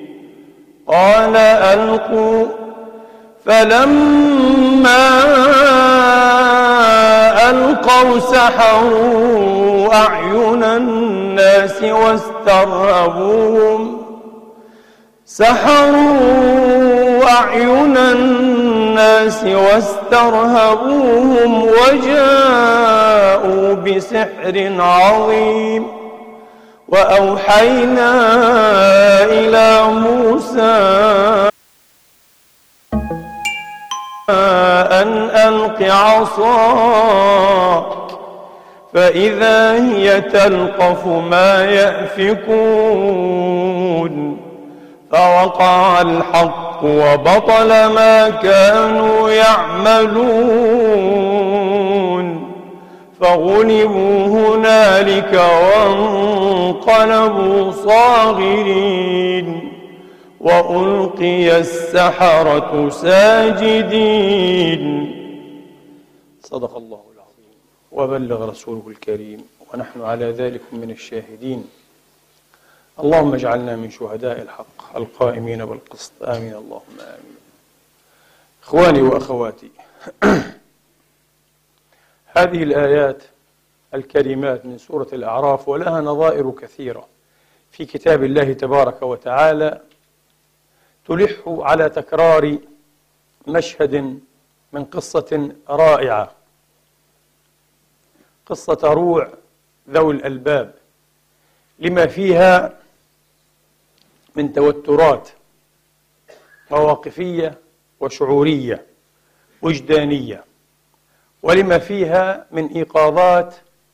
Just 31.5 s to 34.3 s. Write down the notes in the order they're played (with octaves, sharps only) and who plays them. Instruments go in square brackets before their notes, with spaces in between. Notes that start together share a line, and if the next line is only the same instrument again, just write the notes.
[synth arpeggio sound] C#2 A3 D#5 [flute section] G#5
[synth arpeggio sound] E3
[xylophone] D7 F7
C6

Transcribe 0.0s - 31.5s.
قال ألقوا فلما ألقوا سحروا أعين الناس واسترهبوهم سحروا أعين الناس واسترهبوهم وجاءوا بسحر عظيم وأوحينا إلى موسى